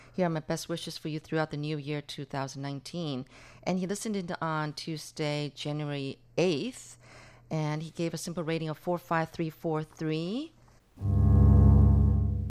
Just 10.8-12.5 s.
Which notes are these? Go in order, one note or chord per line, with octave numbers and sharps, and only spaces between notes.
C#2 G2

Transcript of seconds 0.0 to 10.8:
Here are my best wishes for you throughout the new year 2019. And he listened in on Tuesday, January 8th, and he gave a SINPO rating of 45343.